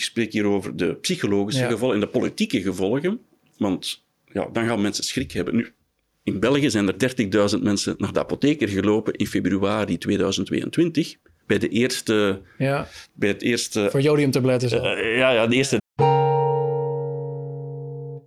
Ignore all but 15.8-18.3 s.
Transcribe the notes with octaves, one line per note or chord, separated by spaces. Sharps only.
C#3 A4 A#4 G5 A#5